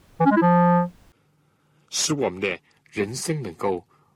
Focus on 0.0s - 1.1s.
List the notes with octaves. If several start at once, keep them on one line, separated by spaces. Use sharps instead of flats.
E3
C#4
G#3
E4
F3